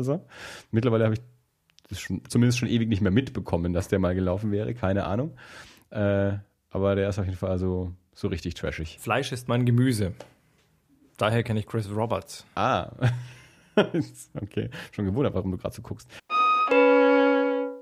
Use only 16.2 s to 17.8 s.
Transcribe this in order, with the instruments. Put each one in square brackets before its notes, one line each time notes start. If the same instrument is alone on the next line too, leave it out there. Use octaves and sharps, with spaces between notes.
[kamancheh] D#6
[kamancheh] C#4 [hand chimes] B4